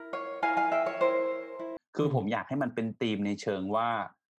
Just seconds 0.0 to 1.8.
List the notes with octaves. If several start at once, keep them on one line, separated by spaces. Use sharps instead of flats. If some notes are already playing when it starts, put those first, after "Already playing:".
Already playing: E4 A#4
C#5 F5
E4 A#4 F5 G#5
F5 G#5
E5 G5
C#5
E4 A#4 C5
E4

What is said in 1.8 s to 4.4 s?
คือผมอยากให้มันเป็นธีมในเชิงว่า